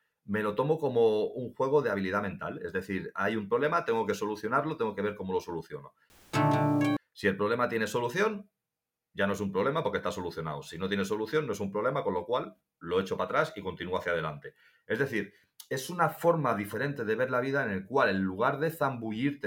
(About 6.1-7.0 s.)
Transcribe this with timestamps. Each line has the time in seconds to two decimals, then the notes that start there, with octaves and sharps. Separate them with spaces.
6.33 A#2 D3 D#3 A3
6.51 D3 G3
6.81 C#5 G5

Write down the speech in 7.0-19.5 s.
Si el problema tiene solución, ya no es un problema porque está solucionado. Si no tiene solución, no es un problema, con lo cual lo echo para atrás y continúo hacia adelante. Es decir, es una forma diferente de ver la vida en el cual, en lugar de zambullirte